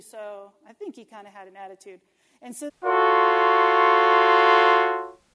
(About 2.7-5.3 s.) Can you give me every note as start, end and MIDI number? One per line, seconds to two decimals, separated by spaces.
2.85 5.12 65
2.85 5.12 66
2.85 5.12 69
2.85 5.12 73
2.85 5.12 84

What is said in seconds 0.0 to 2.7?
so? I think he kind of had an attitude. And so